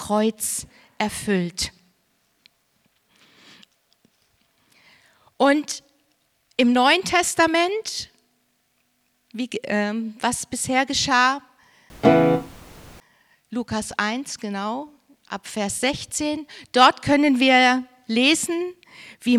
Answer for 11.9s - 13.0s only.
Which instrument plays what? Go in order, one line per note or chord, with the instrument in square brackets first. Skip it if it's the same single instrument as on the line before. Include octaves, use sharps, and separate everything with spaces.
[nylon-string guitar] C#3 E3 B3 E4 B4